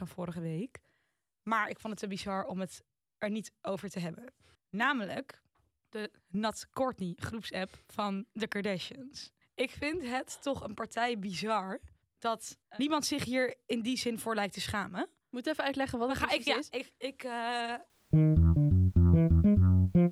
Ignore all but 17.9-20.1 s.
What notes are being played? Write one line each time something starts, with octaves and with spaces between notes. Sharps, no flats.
D#3
E2
D3
F#2
F2
E3
E2
G#3
F#2
F3